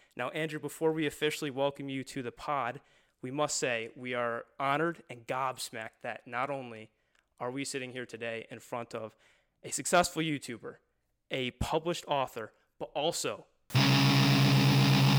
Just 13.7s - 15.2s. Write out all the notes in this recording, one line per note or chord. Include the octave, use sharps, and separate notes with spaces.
C2 C#3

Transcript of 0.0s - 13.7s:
Now, Andrew, before we officially welcome you to the pod, we must say we are honored and gobsmacked that not only are we sitting here today in front of a successful YouTuber, a published author, but also